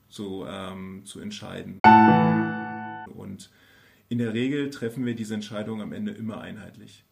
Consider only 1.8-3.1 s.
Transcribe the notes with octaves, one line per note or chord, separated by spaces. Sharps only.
A2 F#5 A5
E3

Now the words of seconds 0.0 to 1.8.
zu, ähm, zu entscheiden.